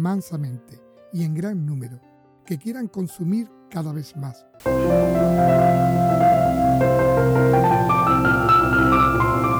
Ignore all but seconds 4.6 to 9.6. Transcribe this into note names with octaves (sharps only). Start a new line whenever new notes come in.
C2 C5
F3
D5
C2
E5
F3
C3 F5
E5
F3 F5
C2
F3
C2 E5
F5
C3 E5
C2
C3
C2 C5
C2 C5
C3 A#4
C2 A#4
F3 G5
A5
A#2 G5
A#2 D6
C2 E6
A#2 F6
A#2
E6
C2
F6
C2
D6
C2 E6
A#2
C6
C2
D6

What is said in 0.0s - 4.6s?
mansamente y en gran número, que quieran consumir cada vez más